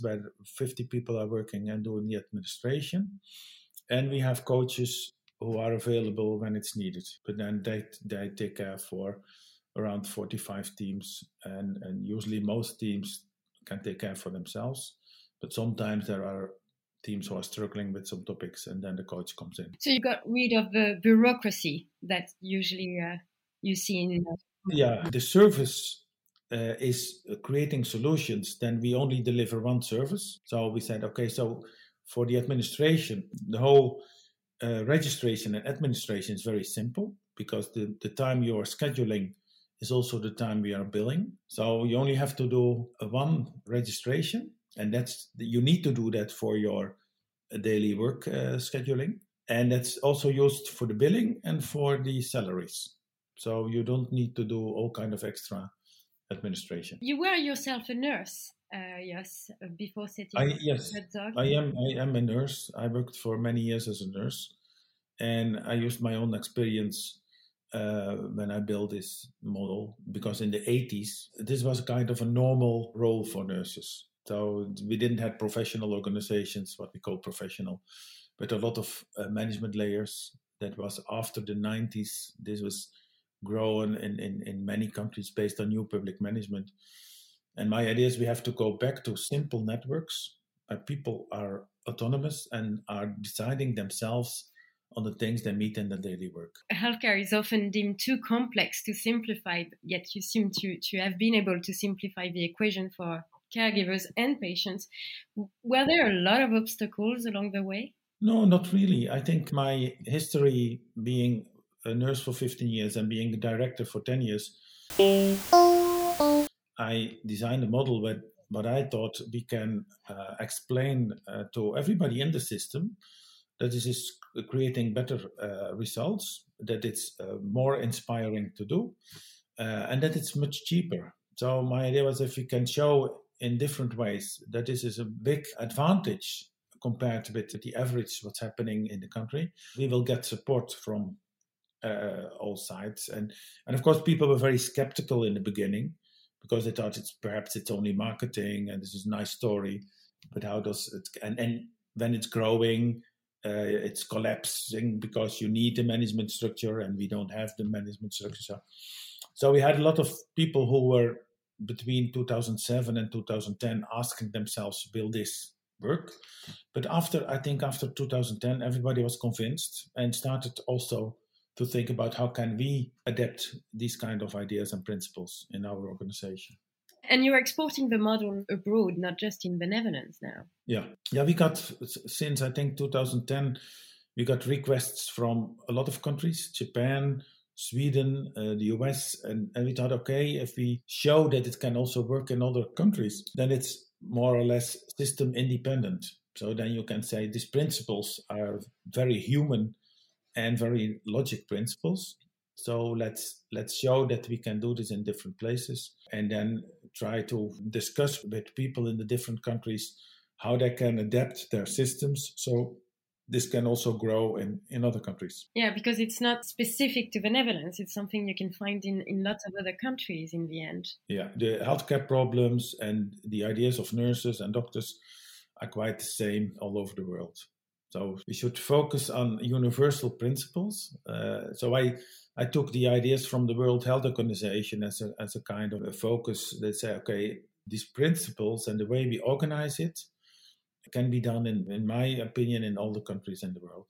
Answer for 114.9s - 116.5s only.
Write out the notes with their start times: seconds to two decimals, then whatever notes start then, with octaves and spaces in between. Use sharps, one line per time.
114.99 G3
115.53 F4
116.20 D4